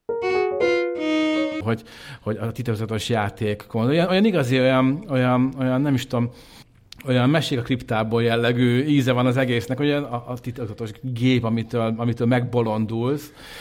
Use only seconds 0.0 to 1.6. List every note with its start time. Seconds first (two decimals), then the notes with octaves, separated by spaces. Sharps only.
0.09 A#4
0.22 F#4
0.34 G#4
0.51 C#5
0.60 F4 B4
0.98 D#4
1.36 C#5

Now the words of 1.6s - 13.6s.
hogy, hogy a titokzatos játék, olyan, olyan igazi, olyan, olyan, olyan, nem is tudom, olyan mesék a kriptából jellegű íze van az egésznek, olyan a, a titokzatos gép, amitől, amitől megbolondulsz.